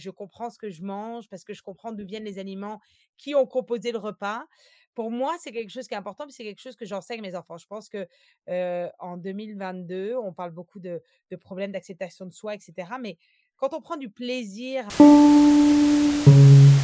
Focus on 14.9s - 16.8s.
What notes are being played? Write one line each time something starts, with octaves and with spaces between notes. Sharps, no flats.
D4
C#3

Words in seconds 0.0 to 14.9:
je comprends ce que je mange, parce que je comprends d'où viennent les aliments qui ont composé le repas. Pour moi, c'est quelque chose qui est important, mais c'est quelque chose que j'enseigne à mes enfants. Je pense que euh, en 2022, on parle beaucoup de, de problèmes d'acceptation de soi, etc. Mais quand on prend du plaisir